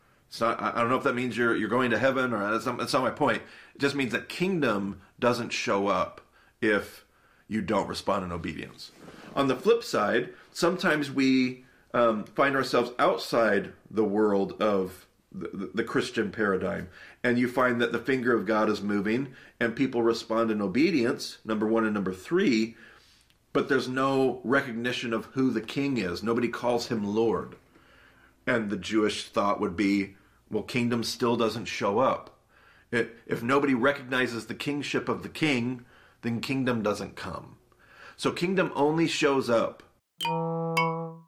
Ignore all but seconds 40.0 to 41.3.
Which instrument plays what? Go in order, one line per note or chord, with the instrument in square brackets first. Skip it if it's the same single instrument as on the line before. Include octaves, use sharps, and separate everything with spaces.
[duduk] E3 [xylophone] A#5 F#7 G7
[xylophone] B5 C#6 C#7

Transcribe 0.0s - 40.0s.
Not, I don't know if that means you're, you're going to heaven or uh, that's not, that's not my point. It just means that kingdom doesn't show up if you don't respond in obedience. On the flip side, sometimes we um, find ourselves outside the world of the, the, Christian paradigm. And you find that the finger of God is moving and people respond in obedience, number one and number three, but there's no recognition of who the king is. Nobody calls him Lord. And the Jewish thought would be, well, kingdom still doesn't show up. It, if nobody recognizes the kingship of the king, then kingdom doesn't come. So kingdom only shows up